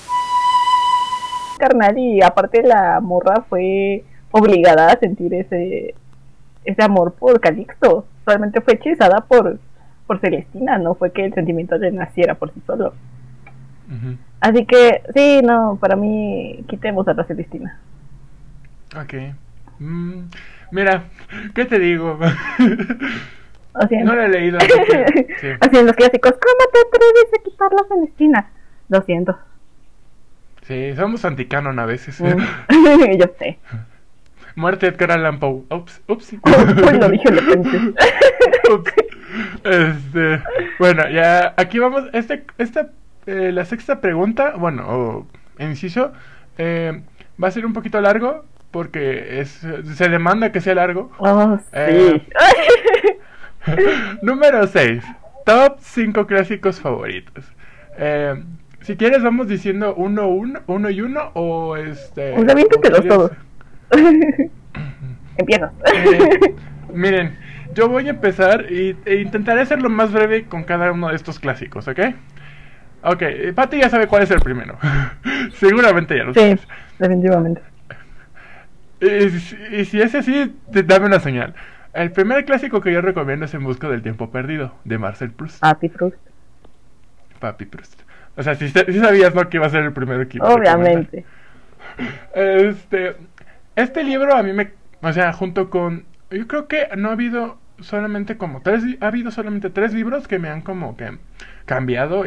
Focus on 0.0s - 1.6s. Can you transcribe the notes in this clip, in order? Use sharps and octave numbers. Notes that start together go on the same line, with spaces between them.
B5